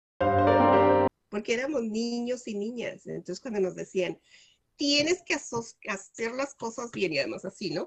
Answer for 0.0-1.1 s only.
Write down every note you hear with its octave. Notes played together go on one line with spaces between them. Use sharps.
G2 C5 F5
C5
A#4 D5
C4
G4 C5